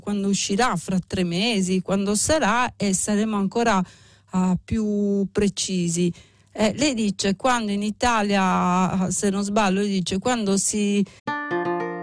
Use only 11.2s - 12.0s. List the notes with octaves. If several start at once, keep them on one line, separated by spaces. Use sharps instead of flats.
D4
F3
F3
A#4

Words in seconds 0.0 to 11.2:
quando uscirà, fra tre mesi, quando sarà e saremo ancora uh, più precisi. Eh, lei dice quando in Italia, se non sbaglio, dice quando si,